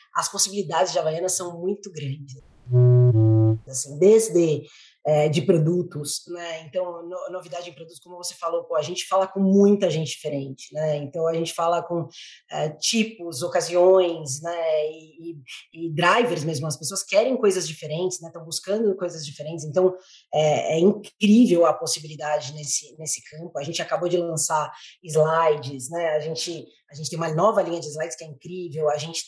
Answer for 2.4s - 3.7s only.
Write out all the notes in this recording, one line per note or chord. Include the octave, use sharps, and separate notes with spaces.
B2
A2